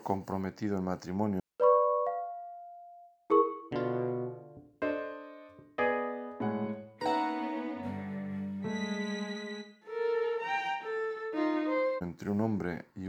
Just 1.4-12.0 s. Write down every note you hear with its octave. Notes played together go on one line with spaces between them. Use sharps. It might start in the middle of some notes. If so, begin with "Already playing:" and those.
B4 D5 B5 C#6
F5
E4 G#4 A#4 C#6
B2 D3 F4
D4 A4 C5 D#5
B3 G#4 D5 D#5
A2 G#3 F#5
A#3 B3 C#4 D#4 B4 E5 F#5 A#5
G2 D3 G3
G#3 A3 B6
A4 A#4
G5 A#5
A4
D#4 F4
C5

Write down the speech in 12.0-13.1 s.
entre un hombre y